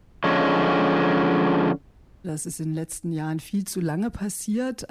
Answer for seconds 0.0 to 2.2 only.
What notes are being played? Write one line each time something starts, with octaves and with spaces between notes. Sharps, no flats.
D3 F3 G#3 C#4